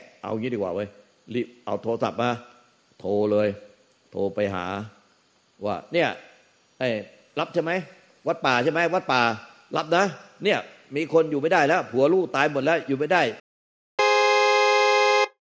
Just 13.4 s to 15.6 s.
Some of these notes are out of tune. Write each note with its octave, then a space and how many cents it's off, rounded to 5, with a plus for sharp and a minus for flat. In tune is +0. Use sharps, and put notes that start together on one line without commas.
G#4 +0 C5 +0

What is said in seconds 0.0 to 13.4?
เอางี้ดีกว่าเว้ยรีบเอาโทรศัพท์มาโทรเลยโทรไปหาว่า เนี่ยไอ้รับใช่ไหมวัดป่าใช่ไหมวัดป่ารับนะเนี่ยมีคนอยู่ไม่ได้แล้ว ผัวลูกตายหมดแล้ว อยู่ไม่ได้